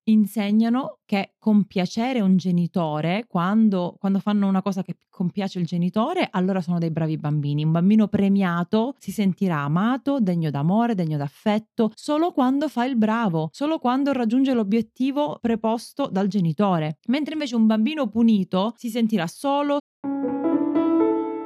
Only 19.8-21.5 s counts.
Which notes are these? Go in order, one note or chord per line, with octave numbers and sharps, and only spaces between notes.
C#4
B3
C#4
E4
D4
E4
A4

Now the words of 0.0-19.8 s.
Insegnano che compiacere un genitore, quando, quando fanno una cosa che compiace il genitore, allora sono dei bravi bambini. Un bambino premiato si sentirà amato, degno d'amore, degno d'affetto, solo quando fa il bravo, solo quando raggiunge l'obiettivo preposto dal genitore, mentre invece un bambino punito si sentirà solo,